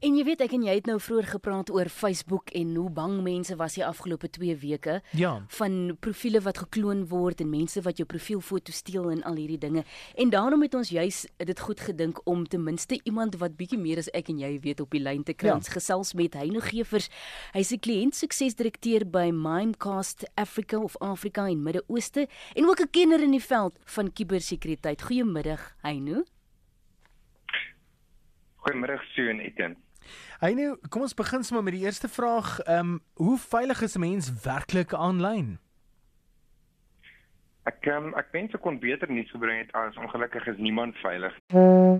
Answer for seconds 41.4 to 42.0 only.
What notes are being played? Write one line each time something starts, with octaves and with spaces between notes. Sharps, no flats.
F#3